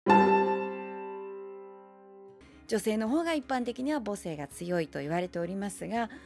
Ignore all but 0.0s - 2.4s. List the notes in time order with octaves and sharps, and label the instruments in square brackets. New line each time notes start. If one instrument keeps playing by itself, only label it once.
[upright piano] G3 C4 A5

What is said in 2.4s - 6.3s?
女性の方が一般的には母性が強いと言われておりますが、